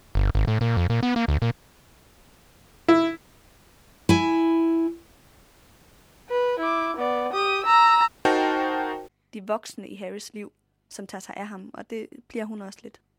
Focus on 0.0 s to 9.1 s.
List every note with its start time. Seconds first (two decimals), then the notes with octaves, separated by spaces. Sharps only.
0.15 G1
0.35 G#1
0.47 A2
0.61 A#2
0.77 F2
0.90 A#2
1.03 B3
1.16 A#3
1.28 D2
1.42 A#2
2.88 E4
4.09 E4 G#5
6.30 B4
6.59 E4 D6
6.97 B3 D5
7.33 G4 D#6
7.64 A#5 E6
8.25 D#4 F#4 A#4 C5 G5 A5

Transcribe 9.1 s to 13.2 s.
de voksne i Harrys liv, som tager sig af ham, og det bliver hun også lidt,